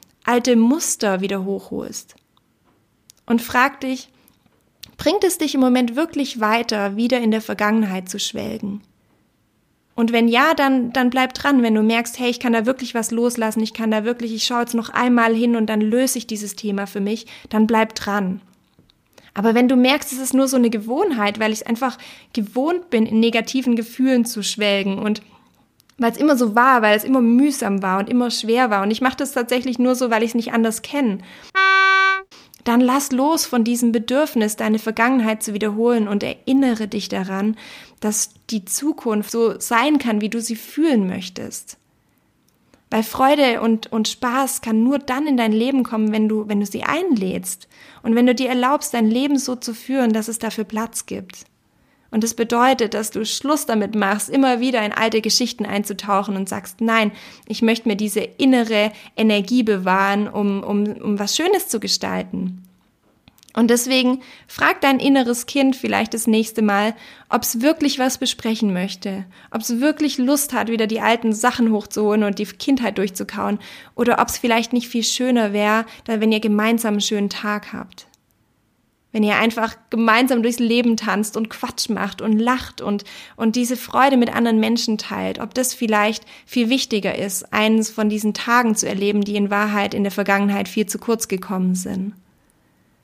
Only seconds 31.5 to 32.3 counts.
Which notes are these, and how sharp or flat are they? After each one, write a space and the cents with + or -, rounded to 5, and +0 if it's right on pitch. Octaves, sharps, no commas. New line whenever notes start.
G4 -35